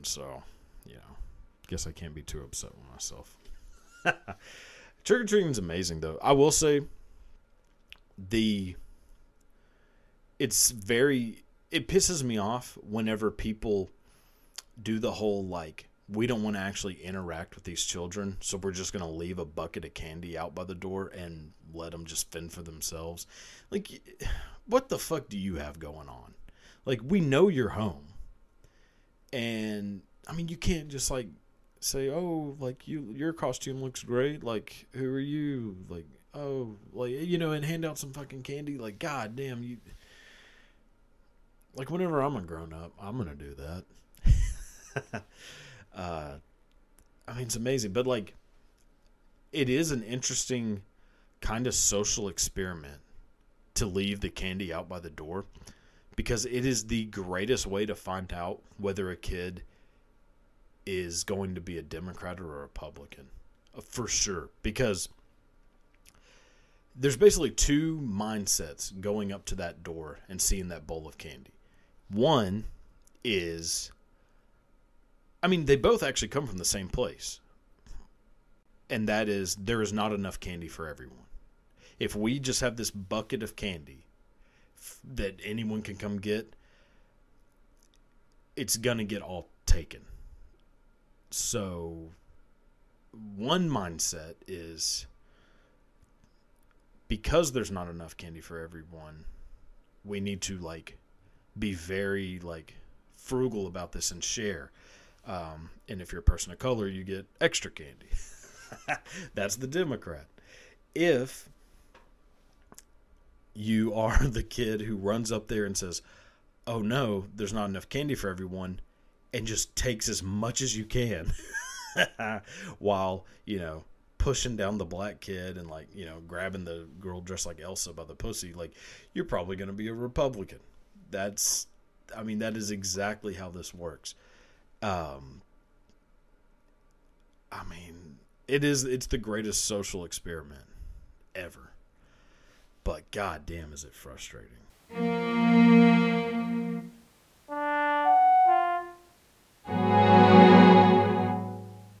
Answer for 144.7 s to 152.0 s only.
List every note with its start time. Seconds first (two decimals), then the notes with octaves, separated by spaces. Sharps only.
144.94 F3 A#3
147.50 D4
148.05 F#5
148.47 F4
149.69 G#2 F#3 B3 F#4 G#4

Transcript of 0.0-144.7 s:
So, you know, guess I can't be too upset with myself. Trick or treating's amazing, though. I will say, the it's very it pisses me off whenever people do the whole like we don't want to actually interact with these children, so we're just going to leave a bucket of candy out by the door and let them just fend for themselves. Like, what the fuck do you have going on? Like, we know you're home. And, I mean, you can't just, like, say, oh, like, you your costume looks great. Like, who are you? Like, oh, like, you know, and hand out some fucking candy. Like, god damn, you. Like, whenever I'm a grown up, I'm going to do that. uh, I mean, it's amazing, but like, it is an interesting kind of social experiment to leave the candy out by the door because it is the greatest way to find out whether a kid is going to be a Democrat or a Republican uh, for sure because there's basically two mindsets going up to that door and seeing that bowl of candy. One is I mean, they both actually come from the same place. And that is there is not enough candy for everyone. If we just have this bucket of candy that anyone can come get, it's going to get all taken. So, one mindset is because there's not enough candy for everyone, we need to like be very like frugal about this and share. Um, and if you're a person of color, you get extra candy. That's the Democrat. If you are the kid who runs up there and says, "Oh no, there's not enough candy for everyone," and just takes as much as you can, while you know pushing down the black kid and like you know grabbing the girl dressed like Elsa by the pussy, like you're probably going to be a Republican. That's, I mean, that is exactly how this works. Um, I mean, it is. It's the greatest social experiment ever. But goddamn, is it frustrating?